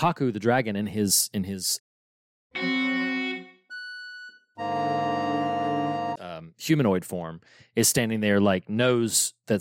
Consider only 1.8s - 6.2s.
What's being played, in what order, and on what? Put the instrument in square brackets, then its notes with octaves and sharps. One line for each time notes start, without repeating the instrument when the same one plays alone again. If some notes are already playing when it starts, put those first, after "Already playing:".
[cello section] F#3 C4 [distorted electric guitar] F#4
[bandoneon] F#6
[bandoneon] G#2 A#3 A#5 [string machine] D3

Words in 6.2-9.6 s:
um, humanoid form is standing there like knows that